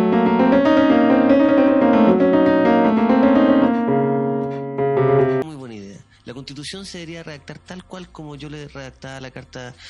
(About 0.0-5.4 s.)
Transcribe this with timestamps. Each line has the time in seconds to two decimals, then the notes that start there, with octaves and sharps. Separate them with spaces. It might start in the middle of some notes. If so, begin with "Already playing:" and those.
Already playing: F#3 A3
0.12 A#3
0.26 A#3
0.39 C4
0.52 C#4
0.65 D#4
0.77 C#4
0.90 A#3
1.10 C4
1.30 C#4
1.39 D#4
1.49 C#4
1.58 C4
1.68 C4
1.81 A#3
1.93 A3
2.07 F#3
2.20 C#4
2.33 D#4
2.46 D#4
2.65 A#3
2.84 A3
2.97 A#3
3.09 C4
3.23 C#4
3.35 D#4
3.49 C#4
3.62 A#3
3.88 C#3
4.78 C#3
4.97 C3
5.08 C#3
5.19 C3